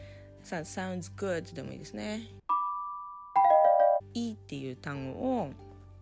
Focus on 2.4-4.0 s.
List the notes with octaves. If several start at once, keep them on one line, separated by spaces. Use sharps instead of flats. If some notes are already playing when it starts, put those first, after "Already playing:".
B5 D6
G5 B5
F5
D#5 G5
D5 F5
D5 F5